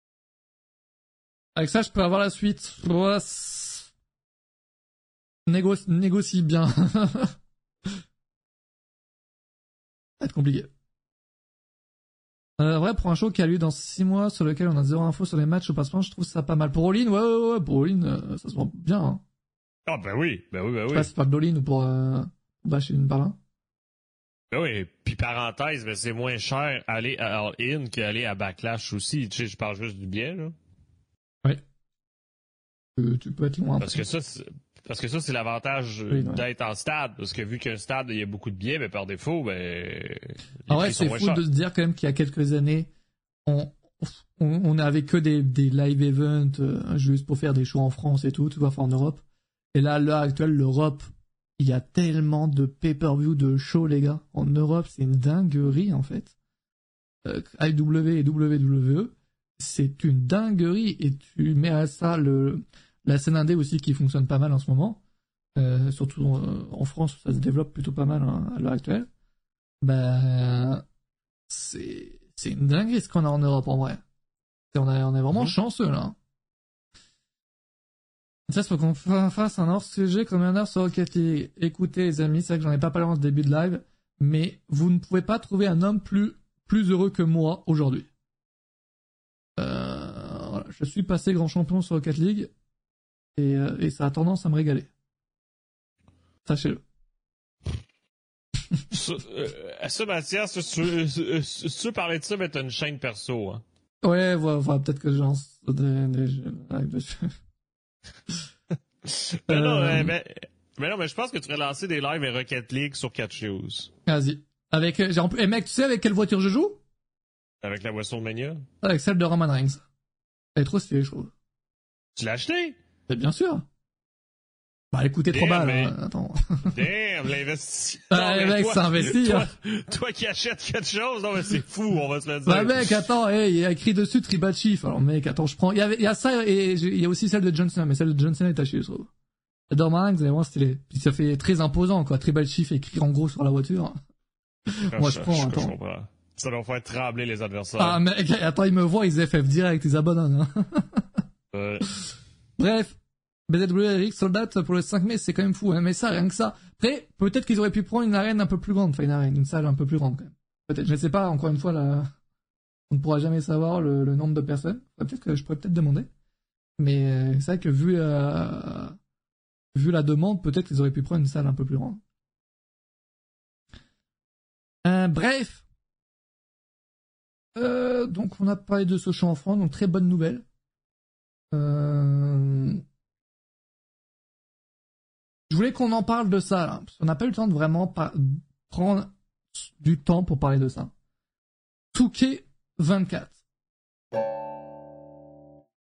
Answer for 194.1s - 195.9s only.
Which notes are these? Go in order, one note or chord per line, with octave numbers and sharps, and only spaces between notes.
D2 B4 C#5 E5 G5 A5